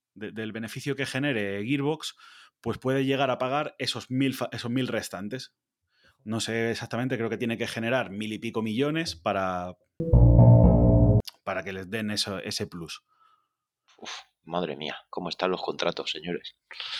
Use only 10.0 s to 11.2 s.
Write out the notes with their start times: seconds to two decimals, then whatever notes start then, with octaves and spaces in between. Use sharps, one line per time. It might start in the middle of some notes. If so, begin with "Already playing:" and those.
Already playing: E3
10.12 A#1
10.38 A#1
10.63 A#1
10.89 G#2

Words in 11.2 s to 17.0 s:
para que les den eso, ese plus. Uf, madre mía, ¿cómo están los contratos, señores?